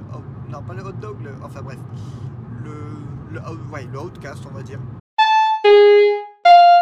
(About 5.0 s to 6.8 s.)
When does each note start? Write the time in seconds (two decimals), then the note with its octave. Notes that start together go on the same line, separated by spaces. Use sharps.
5.19 A5
5.65 G#4
6.45 F5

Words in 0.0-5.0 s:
non pas le hot dog, enfin bref, le, ouais, le outcast on va dire,